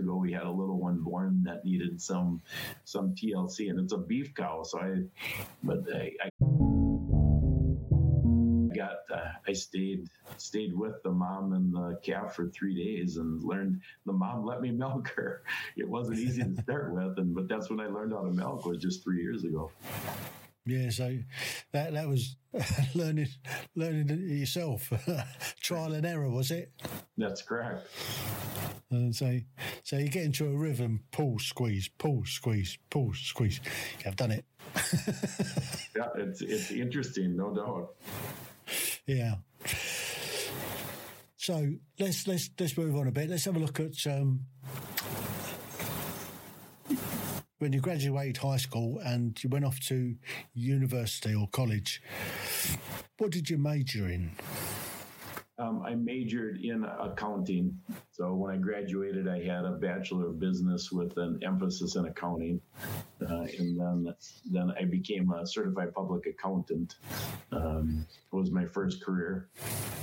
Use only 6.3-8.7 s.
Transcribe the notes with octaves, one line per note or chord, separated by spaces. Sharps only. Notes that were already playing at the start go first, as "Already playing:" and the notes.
C3 D#3
D#1 E2 A3 C#4
G1 D2
G1 D#2 C3
E2 B2 D3
F2 A#3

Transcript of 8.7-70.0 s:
got uh, I stayed stayed with the mom and the calf for three days and learned. The mom let me milk her. It wasn't easy to start with, and but that's when I learned how to milk was just three years ago. Yeah, so that that was learning learning yourself, trial and error, was it? That's correct. And so, so you get into a rhythm, pull, squeeze, pull, squeeze, pull, squeeze. I've done it. yeah, it's it's interesting, no doubt. Yeah. So let's let's let's move on a bit. Let's have a look at um, when you graduated high school and you went off to university or college. What did you major in? Um, I majored in accounting. So when I graduated, I had a bachelor of business with an emphasis in accounting, uh, and then then I became a certified public accountant. Um, was my first career.